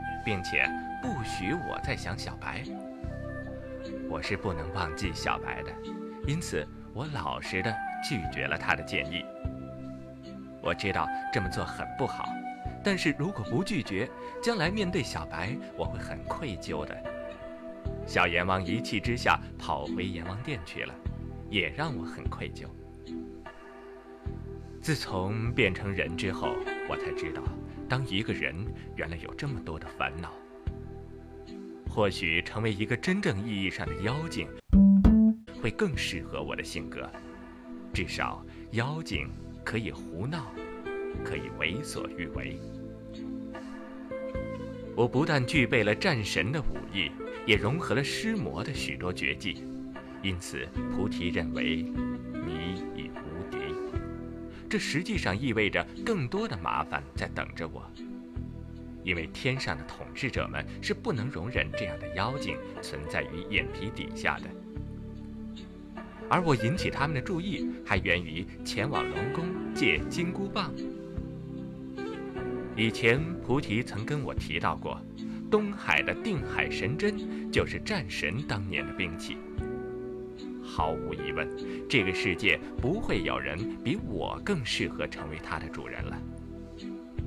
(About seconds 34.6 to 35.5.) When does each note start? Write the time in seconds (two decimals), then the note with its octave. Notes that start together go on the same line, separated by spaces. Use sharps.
34.73 G3
35.04 A3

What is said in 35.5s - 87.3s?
会更适合我的性格，至少妖精可以胡闹，可以为所欲为。我不但具备了战神的武艺，也融合了尸魔的许多绝技，因此菩提认为。这实际上意味着更多的麻烦在等着我。因为天上的统治者们是不能容忍这样的妖精存在于眼皮底下的，而我引起他们的注意，还源于前往龙宫借金箍棒。以前菩提曾跟我提到过，东海的定海神针就是战神当年的兵器。毫无疑问，这个世界不会有人比我更适合成为它的主人了。